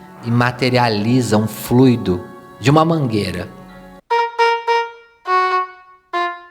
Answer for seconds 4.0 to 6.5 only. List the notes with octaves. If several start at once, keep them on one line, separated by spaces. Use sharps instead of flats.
A#4
A#4
A#4
F#4
F4